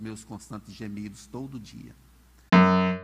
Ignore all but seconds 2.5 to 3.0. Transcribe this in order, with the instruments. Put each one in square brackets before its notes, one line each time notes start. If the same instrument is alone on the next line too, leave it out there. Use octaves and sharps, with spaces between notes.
[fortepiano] F#2